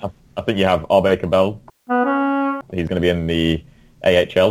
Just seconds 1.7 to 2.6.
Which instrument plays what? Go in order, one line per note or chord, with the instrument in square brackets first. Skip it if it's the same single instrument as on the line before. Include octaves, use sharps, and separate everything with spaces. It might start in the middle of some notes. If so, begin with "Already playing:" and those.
[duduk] B3
C#4